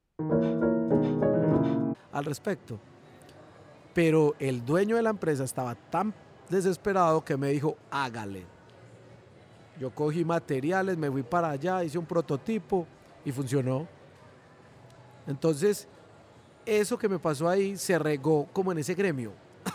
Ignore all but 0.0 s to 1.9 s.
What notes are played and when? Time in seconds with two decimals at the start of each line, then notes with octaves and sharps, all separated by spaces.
0.19 D#3
0.29 E3 A#3 E4 A#4 C#5
0.60 A#3 E4 A#4 C#5
0.90 B2 D#3 G#3 D#4 G#4 C#5
1.21 B2 G#3 D#4 G#4 C#5
1.33 E3
1.42 D#3
1.51 A#2 C#3 A#3 E4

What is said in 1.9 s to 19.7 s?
al respecto. Pero el dueño de la empresa estaba tan desesperado que me dijo, hágale. Yo cogí materiales, me fui para allá, hice un prototipo y funcionó. Entonces, eso que me pasó ahí se regó como en ese gremio.